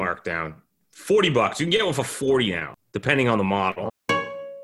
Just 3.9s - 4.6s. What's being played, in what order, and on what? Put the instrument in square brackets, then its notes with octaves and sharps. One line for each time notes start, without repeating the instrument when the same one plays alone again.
[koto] C#5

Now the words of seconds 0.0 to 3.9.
marked down. Forty bucks. You can get one for forty now, depending on the model.